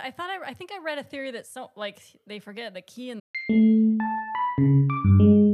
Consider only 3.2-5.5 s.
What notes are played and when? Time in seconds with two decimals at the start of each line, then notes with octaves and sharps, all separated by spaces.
3.35 C7
3.49 A3
4.00 A5
4.35 B5
4.58 C#3
4.90 D6
5.04 G2
5.20 G#3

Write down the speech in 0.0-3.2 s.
I thought. I, I think I read a theory that so like they forget the key in